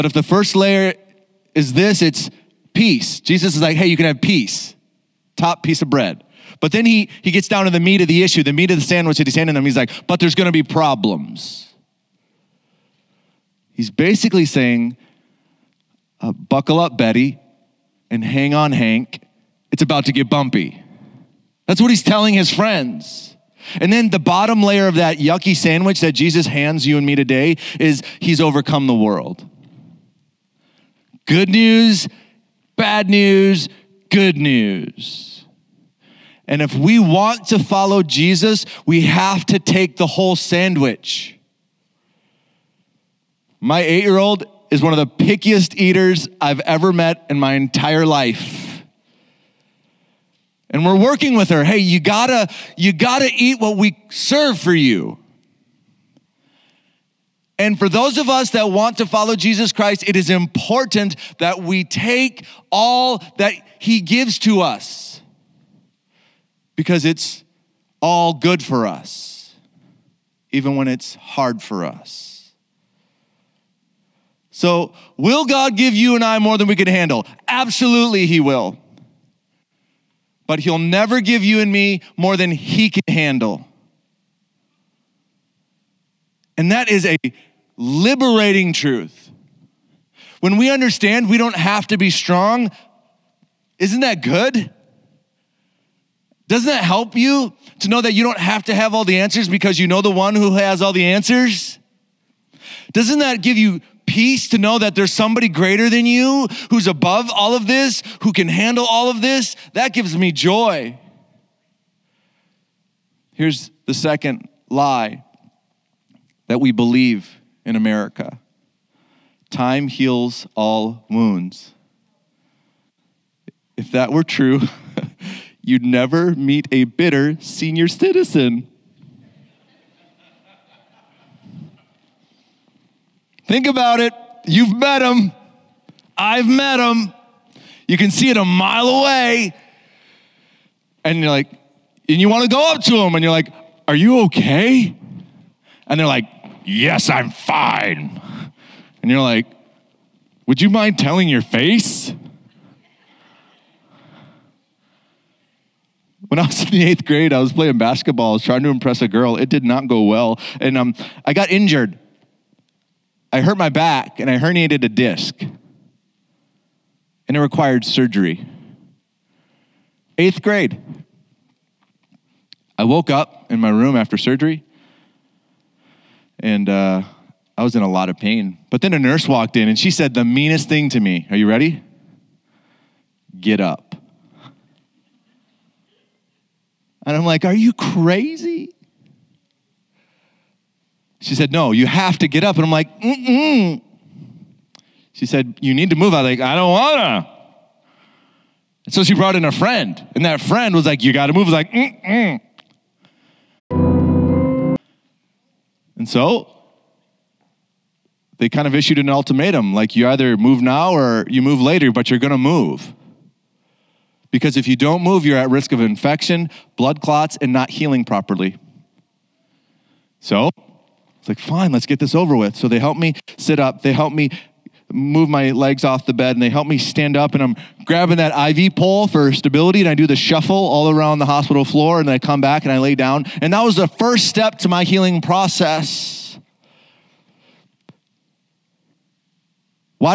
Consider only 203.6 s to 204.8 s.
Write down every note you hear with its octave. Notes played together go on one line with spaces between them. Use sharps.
F2 C3 D#3 F#3 B3 B4
B3 B4
C4 C5
C3 D#3 F#3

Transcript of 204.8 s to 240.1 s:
And so they kind of issued an ultimatum like you either move now or you move later, but you're to move. Because if you don't move, you're at risk of infection, blood clots, and not healing properly. So it's like, fine, let's get this over with. So they help me sit up, they help me move my legs off the bed, and they help me stand up, and I'm grabbing that IV pole for stability, and I do the shuffle all around the hospital floor, and then I come back and I lay down. And that was the first step to my healing process. Why